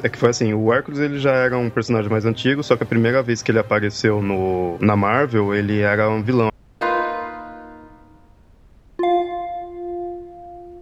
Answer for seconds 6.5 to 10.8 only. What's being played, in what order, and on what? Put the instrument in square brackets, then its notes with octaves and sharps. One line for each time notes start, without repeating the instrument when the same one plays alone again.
[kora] A#3 D#4 F4 B4
[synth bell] F4 F5